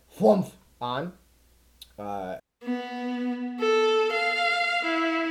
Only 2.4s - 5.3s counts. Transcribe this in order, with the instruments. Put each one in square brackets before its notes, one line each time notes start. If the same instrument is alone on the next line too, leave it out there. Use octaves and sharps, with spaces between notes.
[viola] B3
A4
F5
E4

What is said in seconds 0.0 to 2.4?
whoomph, on. Uh,